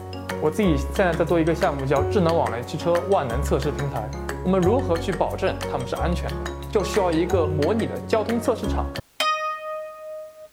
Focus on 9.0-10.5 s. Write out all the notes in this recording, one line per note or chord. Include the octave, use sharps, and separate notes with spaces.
D#5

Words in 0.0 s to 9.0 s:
我自己现在在做一个项目，叫智能网联汽车万能测试平台。我们如何去保证它们是安全的？就需要一个模拟的交通测试场。